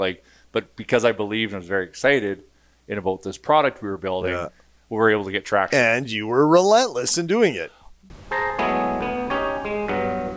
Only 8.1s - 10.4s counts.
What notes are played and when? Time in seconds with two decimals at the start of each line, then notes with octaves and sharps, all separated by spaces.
8.31 G#4 C5 A5 A#5
8.59 F#3 G#3 A3 B3 E4 G#4
9.01 D2 B3
9.30 C#4 D#4 G4 C#5
9.65 G#3
9.88 G2 F#3 B3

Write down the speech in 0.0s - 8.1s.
Like, but because I believed and was very excited in about this product we were building, Yeah. we were able to get traction. And you were relentless in doing it.